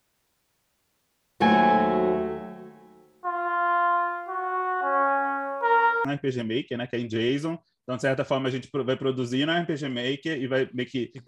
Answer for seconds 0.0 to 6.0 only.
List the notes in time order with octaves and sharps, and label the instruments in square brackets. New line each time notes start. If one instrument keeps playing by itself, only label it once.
[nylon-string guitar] D#2 F#3 A3 C4 F#4 G#5
[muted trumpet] F4
F#4
C#4
A#4